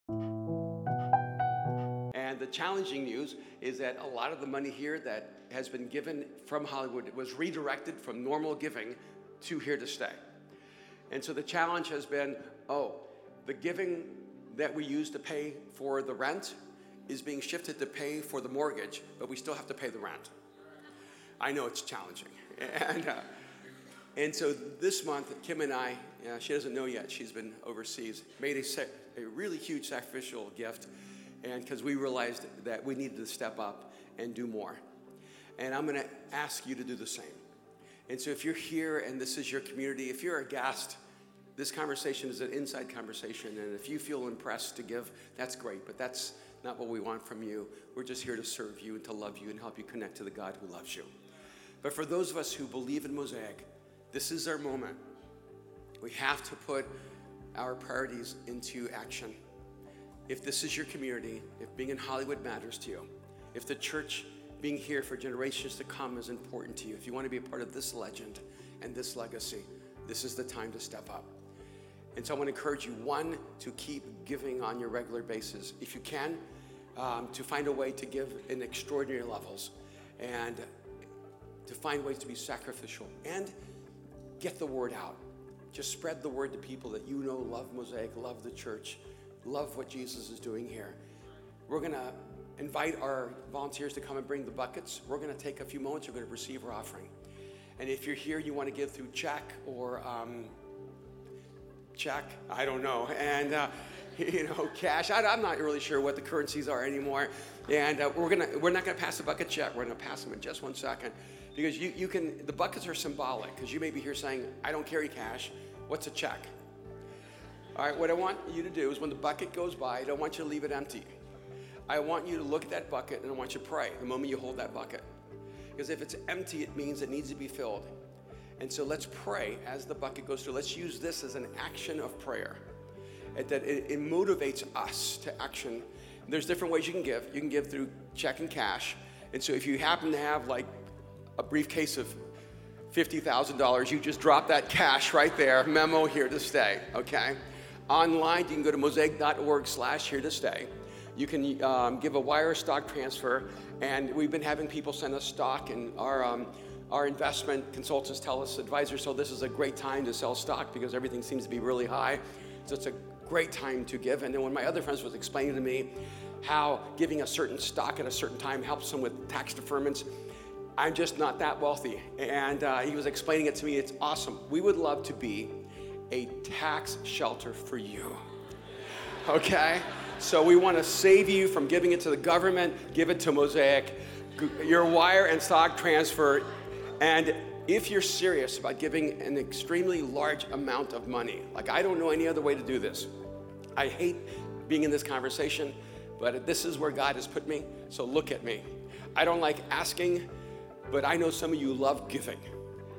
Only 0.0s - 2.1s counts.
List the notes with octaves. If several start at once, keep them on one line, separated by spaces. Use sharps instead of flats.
A2
E3
B2 F#5
G5
F#5
B2